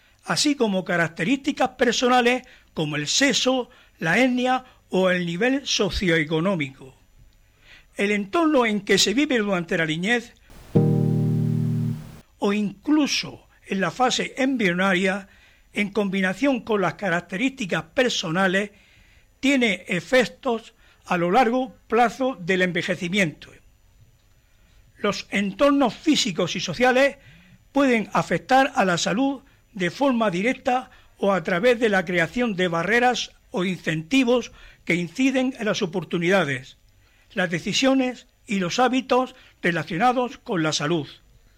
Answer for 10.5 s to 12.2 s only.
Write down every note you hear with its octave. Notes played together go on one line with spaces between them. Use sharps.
A#2 D#3 G3